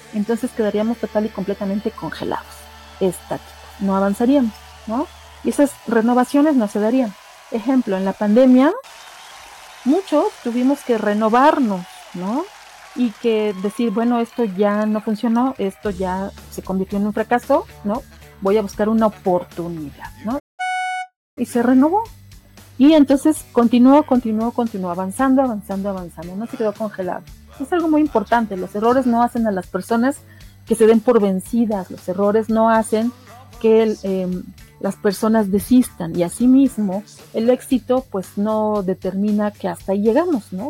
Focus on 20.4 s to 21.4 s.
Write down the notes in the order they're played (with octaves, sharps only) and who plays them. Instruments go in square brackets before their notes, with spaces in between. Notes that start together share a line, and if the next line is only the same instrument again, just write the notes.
[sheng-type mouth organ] F#5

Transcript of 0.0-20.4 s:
entonces quedaríamos total y completamente congelados, estáticos, no avanzaríamos, ¿no? Y esas renovaciones no se darían. Ejemplo, en la pandemia, muchos tuvimos que renovarnos, ¿no? Y que decir, bueno, esto ya no funcionó, esto ya se convirtió en un fracaso, ¿no? Voy a buscar una oportunidad, ¿no?